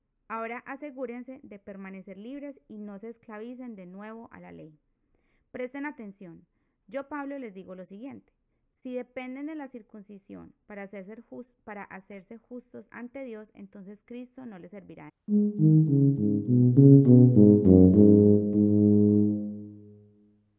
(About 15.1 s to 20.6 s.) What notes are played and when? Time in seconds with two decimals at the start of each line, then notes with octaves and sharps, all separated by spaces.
15.29 G#3
15.59 D#3
15.88 C#3
16.18 G#2
16.48 B2
16.77 C#3
17.06 B2
17.36 G#2
17.66 F#2
17.95 G#2
18.54 G#2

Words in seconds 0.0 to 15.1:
Ahora asegúrense de permanecer libres y no se esclavicen de nuevo a la ley. Presten atención. Yo, Pablo, les digo lo siguiente. Si dependen de la circuncisión para hacerse, justos ante Dios, entonces Cristo no les servirá